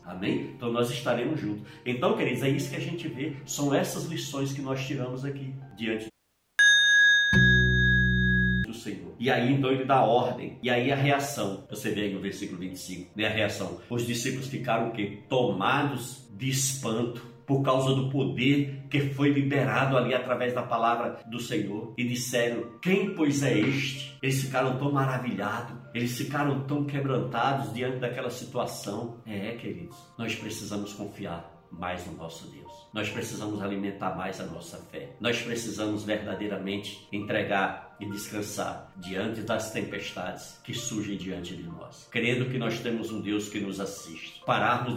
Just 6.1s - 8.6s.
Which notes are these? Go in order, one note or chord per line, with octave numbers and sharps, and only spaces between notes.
G#6
B1 F#3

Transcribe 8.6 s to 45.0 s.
do Senhor. E aí, então, Ele dá ordem. E aí a reação. Você vê aí no versículo 25, né? A reação. Os discípulos ficaram o quê? Tomados de espanto por causa do poder que foi liberado ali através da palavra do Senhor e disseram: Quem pois é este? Eles ficaram tão maravilhados, eles ficaram tão quebrantados diante daquela situação. É, queridos, nós precisamos confiar mais no nosso Deus. Nós precisamos alimentar mais a nossa fé. Nós precisamos verdadeiramente entregar e descansar diante das tempestades que surgem diante de nós, crendo que nós temos um Deus que nos assiste. Pararmos